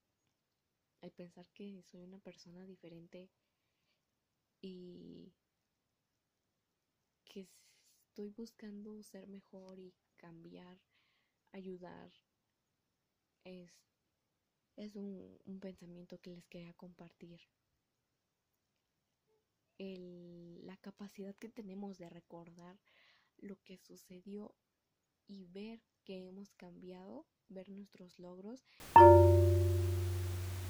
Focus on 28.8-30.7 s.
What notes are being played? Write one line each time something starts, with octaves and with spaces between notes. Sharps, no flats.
F#2 F4 D5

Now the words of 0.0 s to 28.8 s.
Al pensar que soy una persona diferente y que estoy buscando ser mejor y cambiar, ayudar, es, es un, un pensamiento que les quería compartir. El, la capacidad que tenemos de recordar lo que sucedió y ver que hemos cambiado, ver nuestros logros